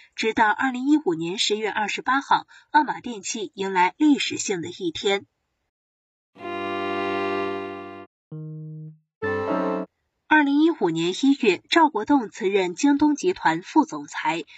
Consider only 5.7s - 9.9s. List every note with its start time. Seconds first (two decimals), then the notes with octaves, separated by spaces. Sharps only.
6.40 G2 F4 G4
8.32 D#3
9.23 G2 G3 C4 A4 A6
9.48 F#3 C#4 D#4 C5 E5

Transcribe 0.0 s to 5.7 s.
直到二零一五年十月二十八号，奥马电器迎来历史性的一天。